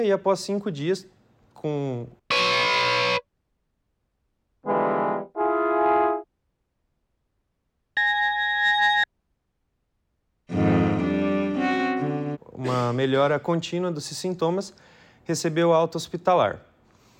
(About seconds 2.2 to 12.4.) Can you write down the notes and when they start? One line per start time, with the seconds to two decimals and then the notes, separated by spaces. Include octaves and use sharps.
2.31 B4 C#5
4.66 D3 E3 F3 G3 G#3 B3
5.36 E4 F4 G#4
7.97 G#5 A#6
10.52 F2 G#2 D#3
11.03 G3 D4
11.56 C4 C#4 F#4
11.98 D3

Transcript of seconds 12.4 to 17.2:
uma melhora contínua dos sintomas, recebeu alta hospitalar.